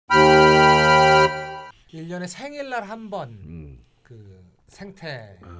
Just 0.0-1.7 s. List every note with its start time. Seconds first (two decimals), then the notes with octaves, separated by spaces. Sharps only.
0.11 D#2 G5 B5 F6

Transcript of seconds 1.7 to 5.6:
1년에 생일날 한번 음. 그 생태를